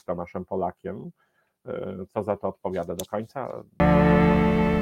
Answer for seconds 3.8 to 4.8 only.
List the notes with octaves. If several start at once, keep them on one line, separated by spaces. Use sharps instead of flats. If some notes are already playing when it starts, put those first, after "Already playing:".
Already playing: D2 D3 F3
A3 A4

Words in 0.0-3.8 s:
Tomaszem Polakiem, e, co za to odpowiada do końca,